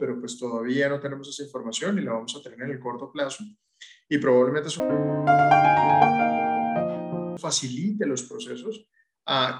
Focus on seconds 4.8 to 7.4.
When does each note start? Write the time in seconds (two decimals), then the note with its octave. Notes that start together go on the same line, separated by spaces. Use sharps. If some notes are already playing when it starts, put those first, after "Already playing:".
Already playing: C4 D#4
4.89 D3
5.09 D#4
5.27 D3 F5
5.39 F5
5.46 D#4 G5
5.64 D#4 G#5
5.77 A#5
5.83 D3
5.89 G#5
6.01 A#3 G5
6.19 D#4 F5
6.38 A#3
6.57 A#3
6.76 F3 D#5
6.94 D#4
7.12 F3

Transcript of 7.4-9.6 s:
facilite los procesos. Ah,